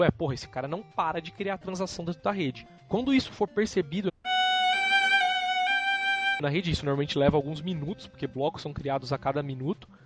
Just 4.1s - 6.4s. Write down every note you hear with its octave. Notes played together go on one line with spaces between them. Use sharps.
F#5
G5
F#5
G5